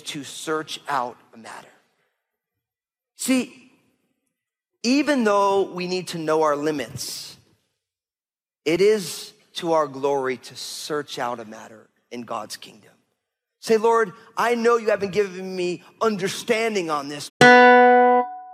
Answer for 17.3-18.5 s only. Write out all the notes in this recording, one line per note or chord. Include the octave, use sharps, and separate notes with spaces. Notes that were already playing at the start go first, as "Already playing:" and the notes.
B3